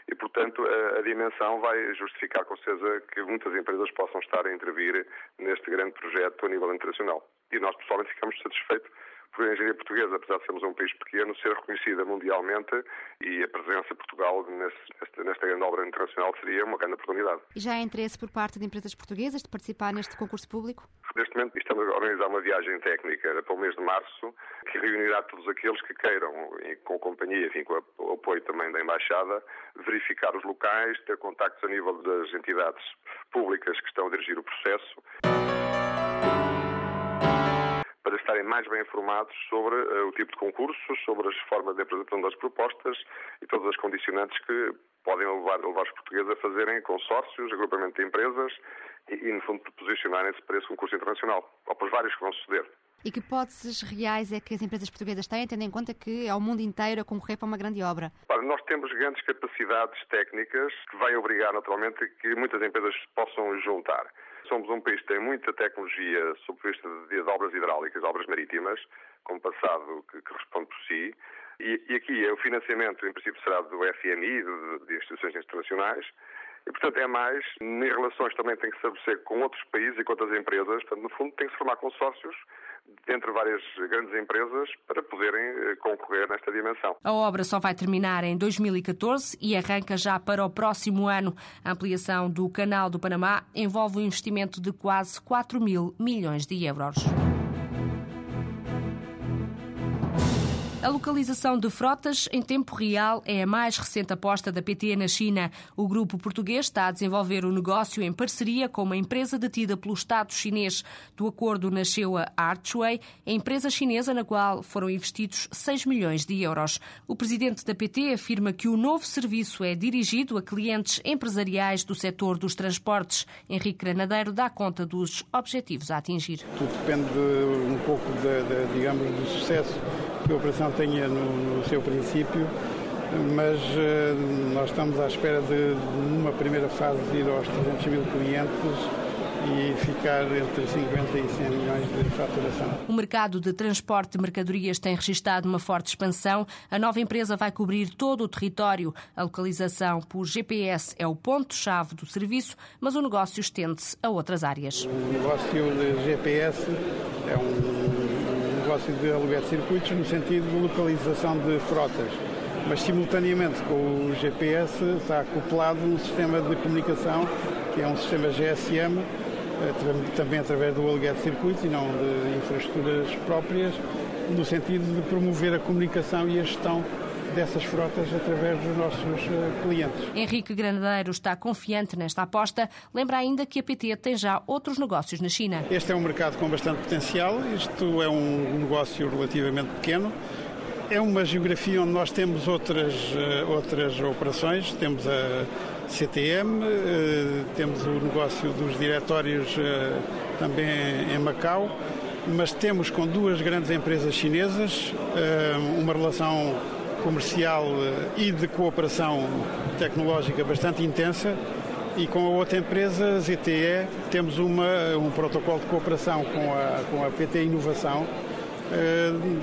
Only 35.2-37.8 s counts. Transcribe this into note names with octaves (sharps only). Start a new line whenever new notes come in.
B1 B2 F#3 B3 D5
C#5
D5
E5
G1 F#2 D3 G3 E5
D2 D3 G3 C#4 E5
D5